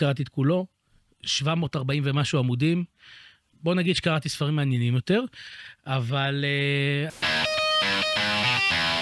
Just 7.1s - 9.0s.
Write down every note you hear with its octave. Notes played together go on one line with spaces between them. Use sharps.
D#2
D#5
D#5
G2
D#5
G#2
B2
G4
E2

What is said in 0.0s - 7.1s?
קראתי את כולו 740 ומשהו עמודים. בוא נגיד שקראתי ספרים מעניינים יותר אבל אה,